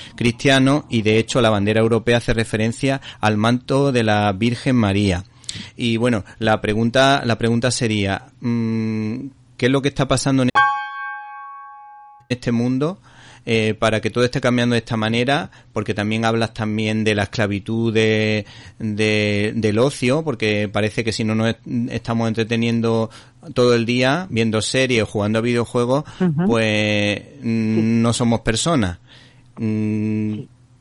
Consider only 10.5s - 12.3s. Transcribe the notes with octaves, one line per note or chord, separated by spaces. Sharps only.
G#5 C#6 G6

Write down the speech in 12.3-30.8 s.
este mundo? Eh, para que todo esté cambiando de esta manera, porque también hablas también de la esclavitud de, de- del ocio, porque parece que si no nos est- estamos entreteniendo todo el día viendo series o jugando a videojuegos, pues mm, no somos personas. Mm,